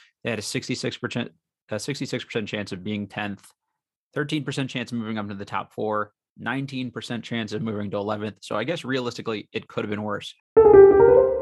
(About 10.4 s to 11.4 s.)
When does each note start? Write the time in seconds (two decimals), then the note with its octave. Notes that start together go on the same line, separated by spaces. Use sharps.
10.57 A4
10.65 G#4
10.73 G4
10.91 G4
11.00 A#4
11.08 B4
11.17 C5